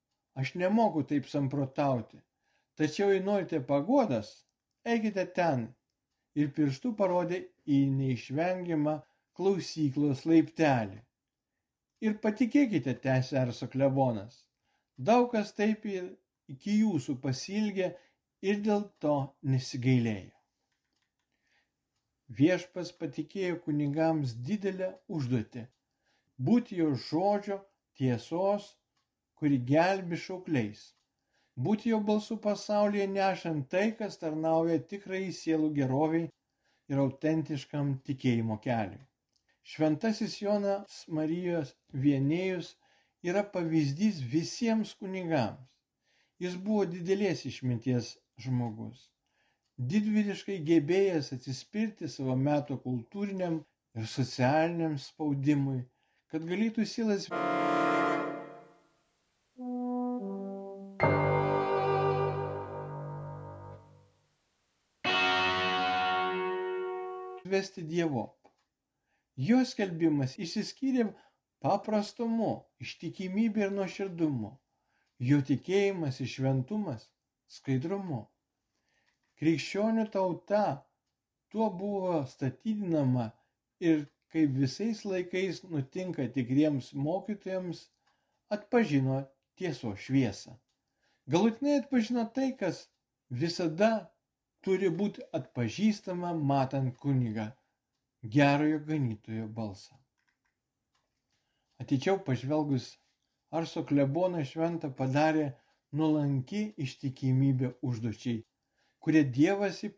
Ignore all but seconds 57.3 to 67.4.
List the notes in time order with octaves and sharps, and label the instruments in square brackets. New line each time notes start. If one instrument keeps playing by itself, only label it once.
[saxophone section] D3 F3 F#3 A#3 E4
[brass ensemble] B3
G3
[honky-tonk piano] G1 C7 [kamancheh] G4 B4
[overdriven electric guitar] F#4 A#4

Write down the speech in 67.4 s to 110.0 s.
vesti dievop. Jo skelbimas išsiskyrė paprastumu, ištikimybė ir nuoširdumu, jo tikėjimas ir šventumas skaidrumu. Krikščionių tauta tuo buvo statydinama ir kaip visais laikais nutinka tikriems mokytojams, atpažino tieso šviesą. Galutinai atpažino tai, kas visada turi būti atpažįstama matant kunigą, gerojo ganytojo balsą. Ateičiau pažvelgus, Arso kleboną šventą padarė nuolanki ištikimybė užduočiai, kurie Dievas jį